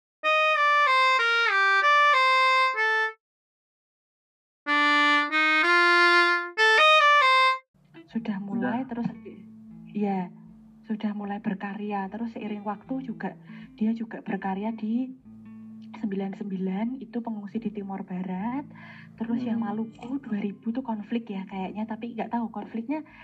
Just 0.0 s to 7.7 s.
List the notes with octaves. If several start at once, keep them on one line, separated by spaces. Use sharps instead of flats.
D#5
D5
C5
A#4
G4
D5
C5
A4
D4
D#4
F4
A4
D#5
D5
C5